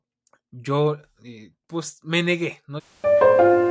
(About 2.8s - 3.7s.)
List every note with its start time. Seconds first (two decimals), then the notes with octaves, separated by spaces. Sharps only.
3.04 D5
3.21 C5
3.39 F4